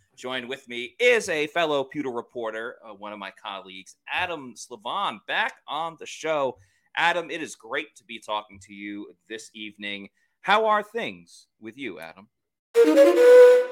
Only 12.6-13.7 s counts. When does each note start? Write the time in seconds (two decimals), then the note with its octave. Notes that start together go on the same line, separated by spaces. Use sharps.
12.76 A#4
12.86 D#4
12.96 C#5
13.06 F4
13.16 B4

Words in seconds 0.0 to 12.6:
Joined with me is a fellow pewter reporter, uh, one of my colleagues, Adam Silvon, back on the show. Adam, it is great to be talking to you this evening. How are things with you, Adam?